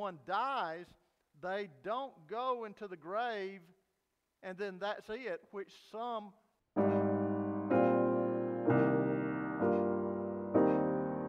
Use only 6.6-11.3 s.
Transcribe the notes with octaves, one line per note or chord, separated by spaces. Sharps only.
G#1 G#2 G3
A#2 G3 C4 F4
C2 C3 D#3 A#3
G2 G3 A#3 F4
D#2 D#3 G3 C4 D#4